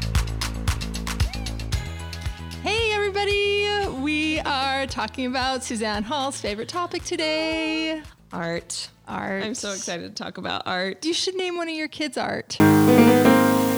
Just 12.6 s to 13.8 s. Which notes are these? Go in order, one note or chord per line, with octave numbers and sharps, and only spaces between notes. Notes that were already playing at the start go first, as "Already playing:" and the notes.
Already playing: G#2 D#3
B3
A#3
B3
A#3 C4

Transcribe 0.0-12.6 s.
Hey, everybody! We are talking about Suzanne Hall's favorite topic today art. Art. I'm so excited to talk about art. You should name one of your kids art.